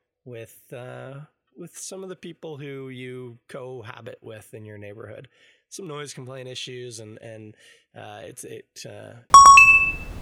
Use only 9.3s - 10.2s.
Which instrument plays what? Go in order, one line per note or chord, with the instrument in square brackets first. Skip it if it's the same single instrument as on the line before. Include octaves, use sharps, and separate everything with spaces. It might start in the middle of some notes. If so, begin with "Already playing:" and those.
[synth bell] C#6
C#6
E7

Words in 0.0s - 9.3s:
with uh, with some of the people who you cohabit with in your neighborhood. Some noise complaint issues and and uh, it's it uh,